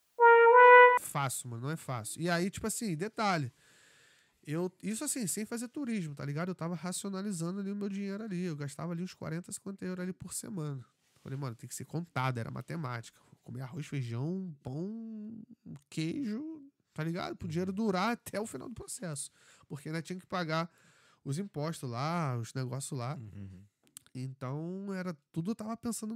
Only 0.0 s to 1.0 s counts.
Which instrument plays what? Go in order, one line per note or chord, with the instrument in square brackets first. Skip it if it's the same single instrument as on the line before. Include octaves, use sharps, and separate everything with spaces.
[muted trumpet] A#4
B4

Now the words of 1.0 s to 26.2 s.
fácil, mano. Não é fácil. E aí, tipo assim, detalhe. Eu, isso assim, sem fazer turismo, tá ligado? Eu tava racionalizando ali o meu dinheiro ali. Eu gastava ali uns 40, 50 euros ali por semana. Falei, mano, tem que ser contado, era matemática. Comer arroz, feijão, pão, queijo, tá ligado? Pro dinheiro durar até o final do processo. Porque ainda tinha que pagar os impostos lá, os negócios lá. Uhum. Então, era tudo eu tava pensando